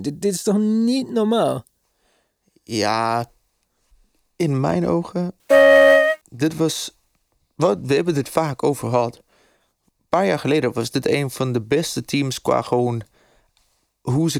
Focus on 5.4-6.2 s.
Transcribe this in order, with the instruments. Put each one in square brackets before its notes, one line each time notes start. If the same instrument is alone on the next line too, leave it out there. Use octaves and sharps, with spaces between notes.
[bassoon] C#4 [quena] D#5